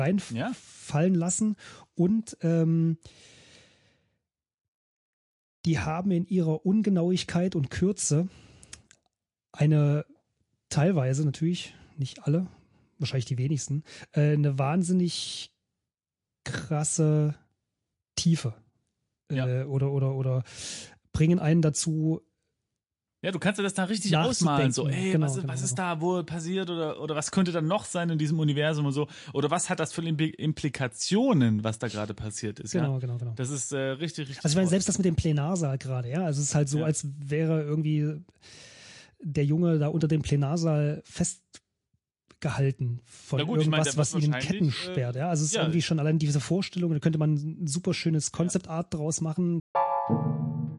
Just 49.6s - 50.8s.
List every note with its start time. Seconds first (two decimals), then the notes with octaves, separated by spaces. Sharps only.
49.75 C#5 F5 G#5 A5 B5 D6
50.10 A2 C3 D#3 A#3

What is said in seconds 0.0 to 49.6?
reinfallen lassen und ähm, die haben in ihrer Ungenauigkeit und Kürze eine teilweise natürlich, nicht alle, wahrscheinlich die wenigsten, äh, eine wahnsinnig krasse Tiefe. Ja. Äh, oder, oder, oder bringen einen dazu, Ja, du kannst dir das da richtig ausmalen. So, ey, Genau, was, genau, was ist genau. da wohl passiert oder, oder was könnte da noch sein in diesem Universum und so? Oder was hat das für Impli- Implikationen, was da gerade passiert ist? genau, ja? genau, genau. Das ist äh, richtig, richtig. Also ich meine, selbst das mit dem Plenarsaal gerade, ja. Also es ist halt so, Ja. als wäre irgendwie der Junge da unter dem Plenarsaal festgehalten von gut, irgendwas, meine, was wird ihn in wahrscheinlich, Ketten sperrt, ja. Also es ist ja. irgendwie schon allein diese Vorstellung, da könnte man ein super schönes Concept Art draus machen.